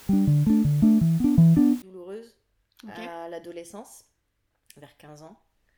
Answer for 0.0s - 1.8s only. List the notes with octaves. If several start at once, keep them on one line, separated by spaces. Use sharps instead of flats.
G3 D4
D3
A3 D4
D3
A3 D4
E3
B3 D4
E3
B3 D4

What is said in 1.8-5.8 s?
douloureuses à l'adolescence, vers 15 ans.